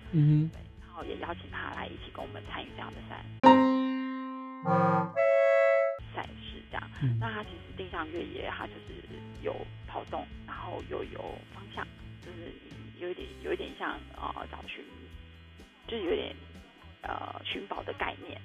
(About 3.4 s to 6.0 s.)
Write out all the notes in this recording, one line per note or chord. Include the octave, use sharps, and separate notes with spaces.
C4 A#5
A2 D#3 F3
C#5 E5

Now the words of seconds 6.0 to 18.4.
赛事，这样。嗯，那他其实定向越野，他就是有跑动，然后又有方向。就是有一点，有一点像呃找寻，就是有点呃寻宝的概念。